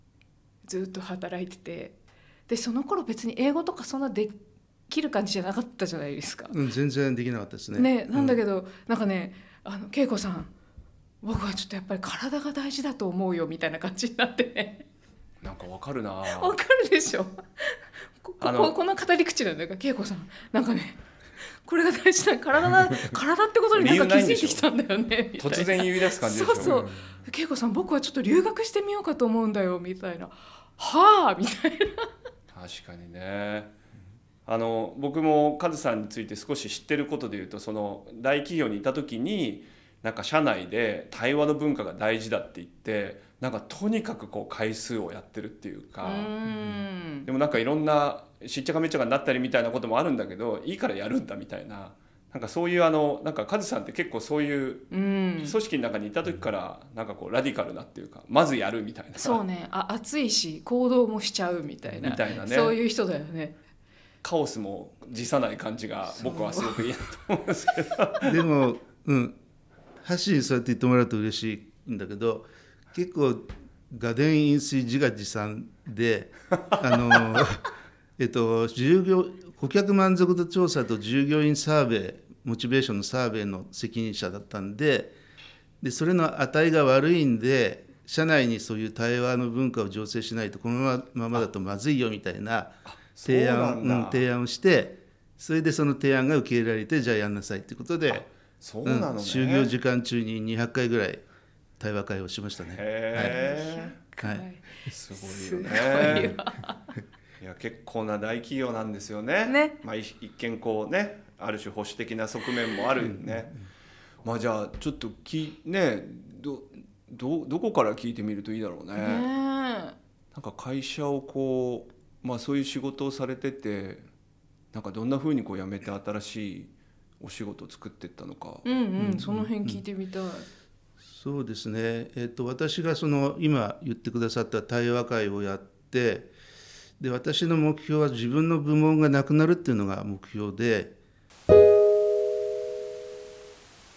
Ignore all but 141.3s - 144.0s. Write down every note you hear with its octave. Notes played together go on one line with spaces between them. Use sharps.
G#4 B4 D#5